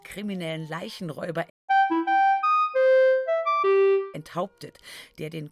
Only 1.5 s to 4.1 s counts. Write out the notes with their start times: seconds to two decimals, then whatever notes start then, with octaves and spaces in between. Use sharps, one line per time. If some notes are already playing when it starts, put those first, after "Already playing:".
1.70 G5
1.91 E4
2.07 G5
2.43 D#6
2.75 C5
3.28 E5
3.46 D6
3.64 G4